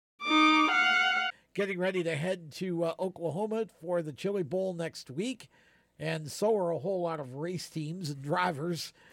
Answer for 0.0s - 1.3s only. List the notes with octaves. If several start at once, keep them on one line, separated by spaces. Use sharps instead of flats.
D#4 D6
F5 F#5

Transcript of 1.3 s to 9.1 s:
getting ready to head to uh, Oklahoma for the Chili Bowl next week. and so are a whole lot of race teams and drivers.